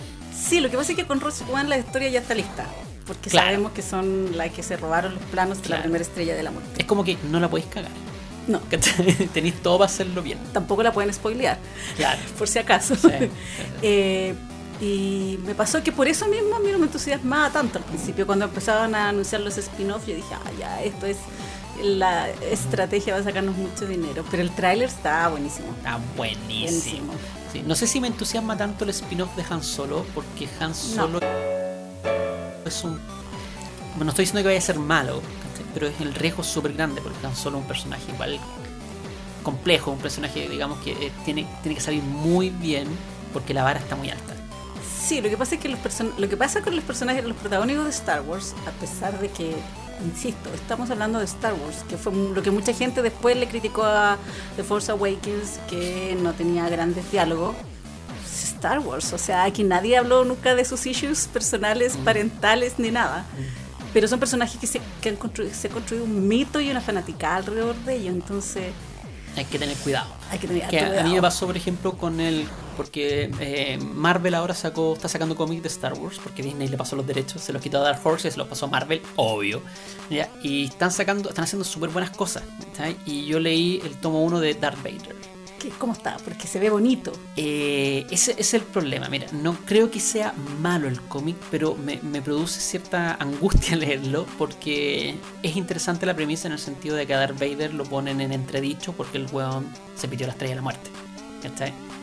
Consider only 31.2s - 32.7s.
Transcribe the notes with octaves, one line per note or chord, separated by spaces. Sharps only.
F#2 A4 C#5 F#5
F2 A4 C#5 D5 E5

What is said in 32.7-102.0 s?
es un. Bueno, no estoy diciendo que vaya a ser malo, pero es el riesgo súper grande, porque Han Solo es un personaje igual complejo, un personaje, digamos, que eh, tiene, tiene que salir muy bien, porque la vara está muy alta. Sí, lo que pasa es que los lo que pasa con los personajes, los protagónicos de Star Wars, a pesar de que, insisto, estamos hablando de Star Wars, que fue lo que mucha gente después le criticó a The Force Awakens, que no tenía grandes diálogos. Star Wars, o sea, aquí nadie habló nunca de sus issues personales, parentales, ni nada. Pero son personajes que se, que han construido, se ha construido un mito y una fanaticada alrededor de ellos, entonces Hay que tener cuidado. hay que tener Que a, mí me pasó, por ejemplo, con el. Porque eh, Marvel ahora sacó, está sacando cómics de Star Wars, porque Disney le pasó los derechos, se los quitó a Dark Horse y se los pasó a Marvel, obvio. ¿ya? Y están sacando, están haciendo súper buenas cosas. Y yo leí el tomo 1 de Darth Vader. ¿Qué- ¿Cómo está? Porque se ve bonito. Eh, ese es el problema. Mira, no creo que sea malo el cómic, pero me, me produce cierta angustia leerlo porque es interesante la premisa en el sentido de que a Darth Vader lo ponen en entredicho porque el weón se pidió la estrella de la muerte. ¿Cachai?